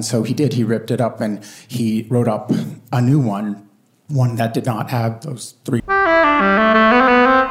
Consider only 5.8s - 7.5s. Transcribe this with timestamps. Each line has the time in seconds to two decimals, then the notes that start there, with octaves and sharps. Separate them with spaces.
5.89 G4
6.06 E4
6.24 D4
6.41 G3
6.58 A3
6.74 A3
6.92 B3
7.01 C4
7.08 B3
7.26 C4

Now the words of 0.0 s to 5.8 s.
so he did. He ripped it up and he wrote up a new one, one that did not have those three